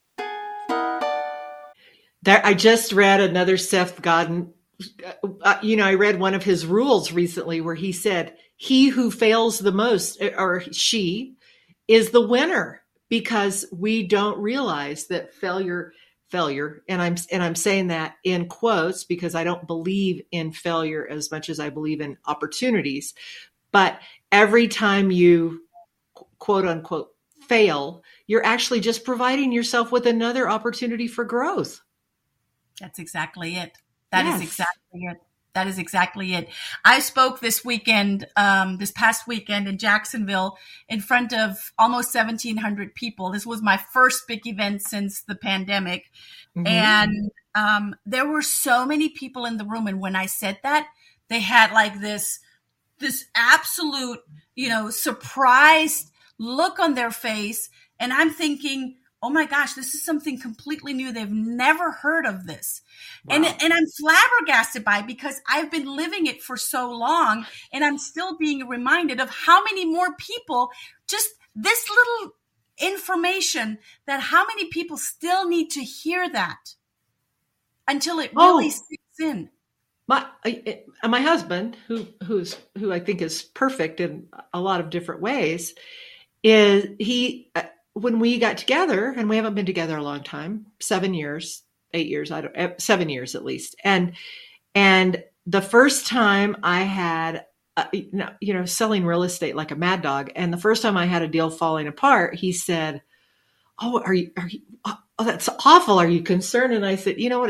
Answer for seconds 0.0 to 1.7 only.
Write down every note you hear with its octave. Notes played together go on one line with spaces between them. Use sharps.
G#4 F#5 G#5 A5
E4 A#4 D#5 F#5
D5 F#5 A5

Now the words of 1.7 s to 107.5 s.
There, I just read another Seth Godin. Uh, you know, I read one of his rules recently where he said, "He who fails the most, or she, is the winner." because we don't realize that failure failure. And i'm and i'm saying that in quotes because i don't believe in failure as much as i believe in opportunities. But every time you quote unquote fail you're actually just providing yourself with another opportunity for growth. That's exactly it. That yes. is exactly it that is exactly it. I spoke this weekend, um, this past weekend in Jacksonville in front of almost 1700 people. This was my first big event since the pandemic. Mm-hmm. And, um, there were so many people in the room. And when I said that, they had like this, this absolute, you know, surprised look on their face. And I'm thinking, oh my gosh, this is something completely new. They've never heard of this. Wow. And, and I'm flabbergasted by it because I've been living it for so long and I'm still being reminded of how many more people just this little information that how many people still need to hear that until it oh. really oh. sinks in. My uh, my husband, who who's who I think is perfect in a lot of different ways, is he uh, when we got together, and we haven't been together a long time, seven years, eight years, I don't, eh, seven years at least, and and the first time I had, uh, you know, selling real estate like a mad dog, and the first time I had a deal falling apart, he said, "Oh, are you? Are you? Oh, that's awful. Are you concerned?" And I said, "You know what?